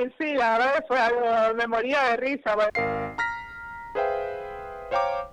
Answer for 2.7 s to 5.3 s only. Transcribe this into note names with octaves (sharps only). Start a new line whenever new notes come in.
G#1 A#4 F5 C7
A#5 F6 A#6 B6
G#4 B4 C5 E5 F5 G5
C5 C#5 F5 G5 A#5 D6